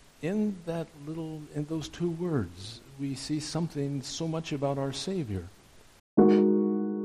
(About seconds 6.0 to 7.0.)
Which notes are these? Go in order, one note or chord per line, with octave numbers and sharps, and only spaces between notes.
G#3 D#4 F#4 A#4